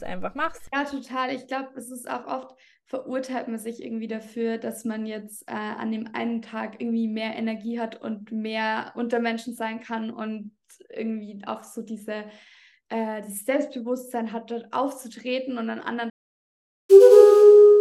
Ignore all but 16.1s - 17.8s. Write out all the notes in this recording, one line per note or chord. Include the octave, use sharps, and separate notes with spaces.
G4
B4
G#4